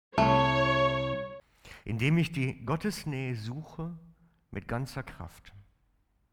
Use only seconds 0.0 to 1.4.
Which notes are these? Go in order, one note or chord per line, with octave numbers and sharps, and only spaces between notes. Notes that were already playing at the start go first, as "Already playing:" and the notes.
C2 A3 C#5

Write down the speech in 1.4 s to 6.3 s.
indem ich die Gottesnähe suche mit ganzer Kraft.